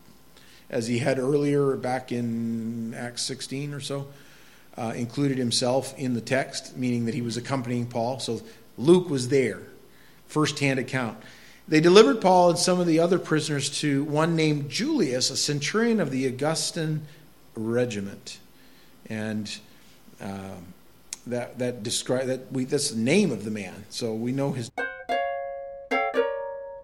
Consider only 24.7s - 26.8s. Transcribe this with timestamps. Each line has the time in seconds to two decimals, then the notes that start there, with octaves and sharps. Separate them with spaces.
24.78 C5 F#5
25.09 C#5 F5
25.91 A4 C#5 F5 G5
26.14 A#4 C#5 D5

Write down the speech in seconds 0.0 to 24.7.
as he had earlier back in Acts 16 or so, uh, included himself in the text, meaning that he was accompanying Paul. So Luke was there, firsthand account. They delivered Paul and some of the other prisoners to one named Julius, a centurion of the Augustan regiment. And. Uh, that that describe that we that's the name of the man, so we know his